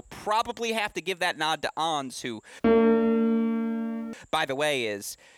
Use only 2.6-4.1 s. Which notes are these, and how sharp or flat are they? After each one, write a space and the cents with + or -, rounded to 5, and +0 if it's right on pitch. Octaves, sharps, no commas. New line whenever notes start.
A#3 -45 D4 +0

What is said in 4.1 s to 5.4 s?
by the way, is